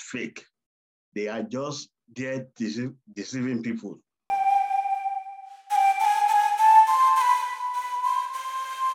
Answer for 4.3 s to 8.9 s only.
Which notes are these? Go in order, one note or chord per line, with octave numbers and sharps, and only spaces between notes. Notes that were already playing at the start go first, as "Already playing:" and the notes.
Already playing: G5
G#5
G5
A5
G#5
A5
G#5
A5
C6
C6
B5
B5
C6
C6